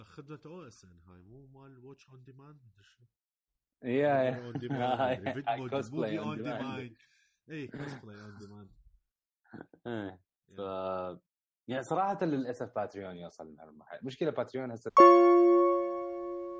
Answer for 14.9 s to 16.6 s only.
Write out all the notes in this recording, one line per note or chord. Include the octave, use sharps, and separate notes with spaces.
F4 C#5 C#6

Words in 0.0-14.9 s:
خدمة OSN هاي مو مال watch on demand مدري شو يا فيديو cosplay on. demand اي cosplay on demand. ف يعني صراحة للأسف Patreon يوصل لهالمرحلة، مشكلة Patreon هسه